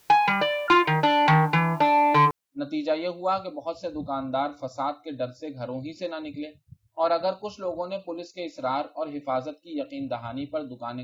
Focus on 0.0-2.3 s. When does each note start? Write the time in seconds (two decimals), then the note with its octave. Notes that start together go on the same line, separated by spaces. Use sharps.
0.10 G#5
0.27 G3
0.41 D5
0.70 F4
0.87 D#3
1.03 D4
1.28 D#3
1.53 E3
1.80 D4
2.14 D3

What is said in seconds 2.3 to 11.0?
نتیجہ یہ ہوا کہ بہت سے دکاندار فساد کے ڈر سے گھروں ہی سے نہ نکلے اور اگر کچھ لوگوں نے پولیس کے اصرار اور حفاظت کی یقین دہانی پر دکانیں